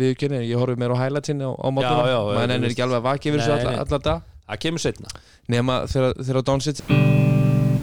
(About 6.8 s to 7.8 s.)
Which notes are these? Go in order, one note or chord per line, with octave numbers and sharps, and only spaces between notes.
B1 D3 G3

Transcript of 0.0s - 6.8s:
viðurkenni, ég horfi meira á highlightsin á, á mótuna, maður ennir ekki alveg að vaki yfir þessu Nei, alla, nei. alla dag það kemur setna þegar, þegar Donsits